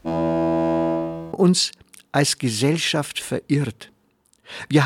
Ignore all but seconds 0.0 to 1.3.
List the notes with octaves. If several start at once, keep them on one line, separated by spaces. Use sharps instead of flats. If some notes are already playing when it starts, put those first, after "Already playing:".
E2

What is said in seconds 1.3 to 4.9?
uns als Gesellschaft verirrt. Wir